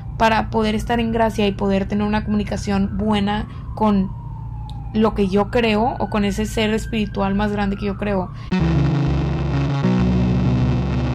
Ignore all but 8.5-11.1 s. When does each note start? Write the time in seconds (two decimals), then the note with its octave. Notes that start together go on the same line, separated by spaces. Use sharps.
8.52 F#3
8.60 C#2 E3
8.75 C#3
8.91 C#3
9.07 C#2
9.23 C#2
9.38 C#2
9.53 C#3
9.69 C#3
9.83 B2 F#3
9.99 C#2
10.15 B2
10.30 C#2
10.45 B2
10.61 C#2
10.77 C#2
10.92 B2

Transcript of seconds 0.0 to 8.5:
para poder estar en gracia y poder tener una comunicación buena con lo que yo creo o con ese ser espiritual más grande que yo creo,